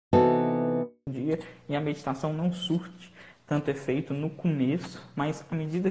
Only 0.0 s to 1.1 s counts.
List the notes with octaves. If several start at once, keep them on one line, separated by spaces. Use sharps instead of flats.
C3 E3 B3 D#4 F#4 A4